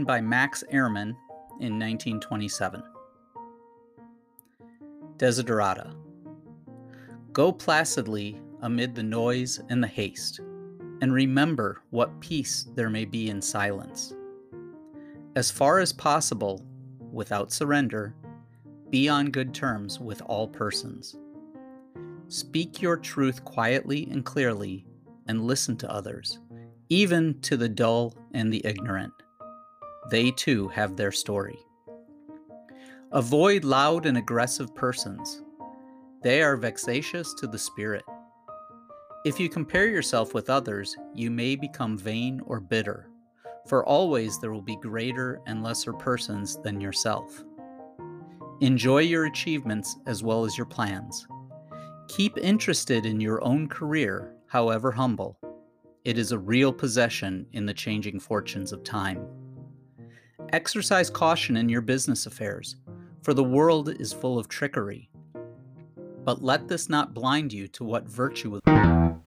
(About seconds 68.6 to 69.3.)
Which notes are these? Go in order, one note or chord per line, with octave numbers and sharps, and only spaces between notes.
D#3
G#2
E2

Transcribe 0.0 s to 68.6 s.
by Max Ehrmann in 1927. Desiderata. Go placidly amid the noise and the haste, and remember what peace there may be in silence. As far as possible, without surrender, be on good terms with all persons. Speak your truth quietly and clearly, and listen to others even to the dull and the ignorant. They too have their story. Avoid loud and aggressive persons. They are vexatious to the spirit. If you compare yourself with others, you may become vain or bitter, for always there will be greater and lesser persons than yourself. Enjoy your achievements as well as your plans. Keep interested in your own career, however humble it is a real possession in the changing fortunes of time. Exercise caution in your business affairs, for the world is full of trickery. But let this not blind you to what virtue